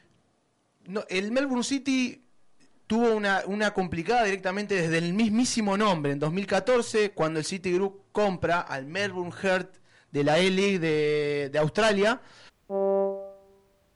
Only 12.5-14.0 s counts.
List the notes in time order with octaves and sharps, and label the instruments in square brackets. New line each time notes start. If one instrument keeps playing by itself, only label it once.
[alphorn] G3